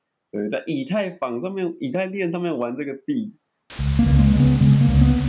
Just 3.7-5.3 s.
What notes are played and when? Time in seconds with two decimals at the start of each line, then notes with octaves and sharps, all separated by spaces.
3.79 C#2
3.99 A#3
4.05 C#2
4.19 G#3
4.33 C#3
4.40 B3
4.60 C#3 G#3
4.81 A#3
4.87 C#2
5.01 B3